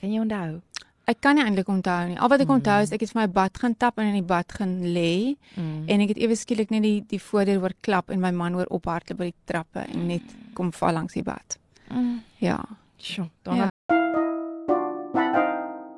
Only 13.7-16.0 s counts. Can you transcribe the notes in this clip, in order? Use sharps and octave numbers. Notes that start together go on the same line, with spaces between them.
E4 F5
E4 D#5
D4 F4 F#4 D5
C4 E4 E5 F#5 A5 B5
D#4 C5 D#5 F5 G5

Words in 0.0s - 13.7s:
Kan jy onthou? Ek kan nie eintlik onthou nie. Al wat ek Mm. onthou is ek het vir my bad gaan tap en in die bad gaan lê Mm. en ek het ewe skielik net die die voordeur hoor klap en my man hoor ophardloop by die trappe en net kom val langs die bad. Mm. Ja. Sjoe, Donna, Ja.